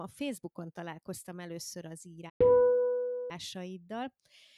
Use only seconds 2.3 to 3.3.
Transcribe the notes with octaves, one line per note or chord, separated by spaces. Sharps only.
B4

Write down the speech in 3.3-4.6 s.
írásaiddal,